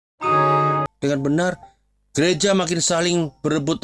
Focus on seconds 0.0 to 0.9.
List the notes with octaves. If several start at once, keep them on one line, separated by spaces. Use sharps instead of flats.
D3 C#4 D#4 F#4 G#4 A#5 D#6 D#7